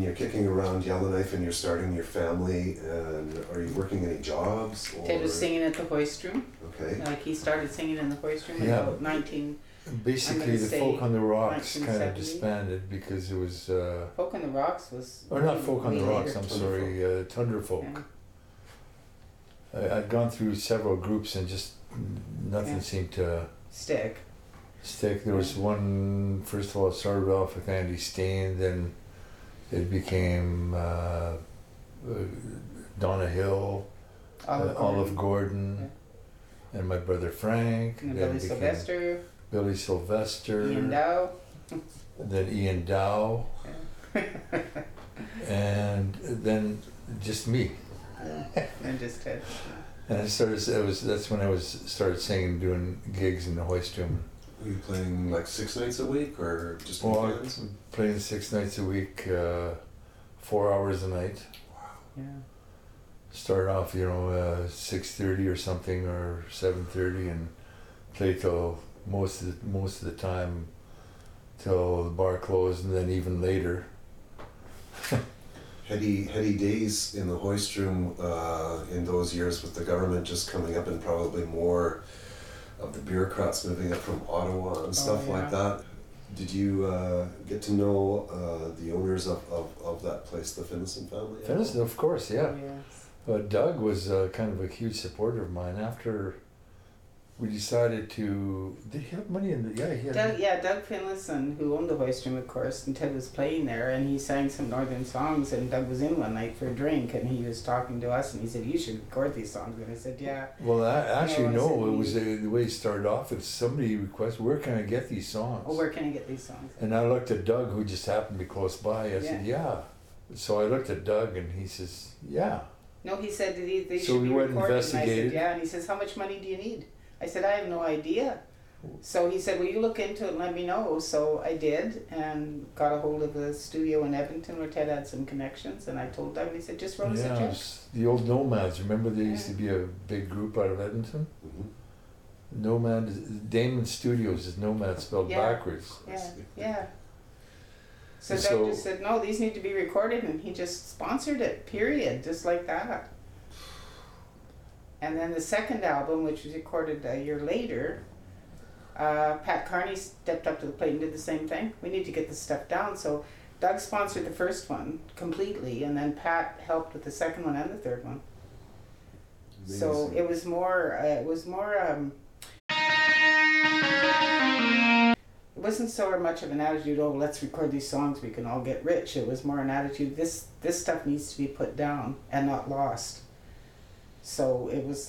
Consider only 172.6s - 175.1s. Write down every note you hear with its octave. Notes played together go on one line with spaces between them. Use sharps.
D#4
D#4
D#4
D#4
C#4
D#4
D#4
C4
A#3